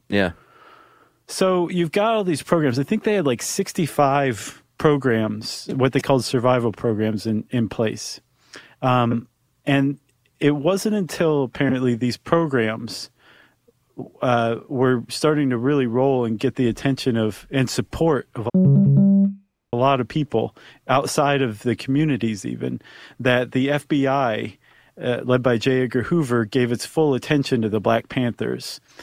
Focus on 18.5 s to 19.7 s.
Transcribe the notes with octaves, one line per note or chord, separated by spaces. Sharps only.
F#3
C#3
G3
C#3
G3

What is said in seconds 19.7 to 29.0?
lot of people outside of the communities, even that the FBI, uh, led by J. Edgar Hoover, gave its full attention to the Black Panthers,